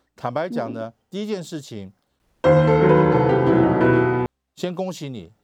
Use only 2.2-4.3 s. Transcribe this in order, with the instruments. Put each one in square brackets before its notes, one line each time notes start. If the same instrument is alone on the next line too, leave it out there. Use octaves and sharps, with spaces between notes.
[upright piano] D#2 [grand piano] C5
[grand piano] A4
[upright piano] D#3 F#3
[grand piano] B4
[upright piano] C2 [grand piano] A4
[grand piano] G4
[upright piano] B2 F#3 [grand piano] E4
[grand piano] D#4
[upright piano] B2 [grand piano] E4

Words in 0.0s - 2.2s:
坦白讲呢，第一件事情，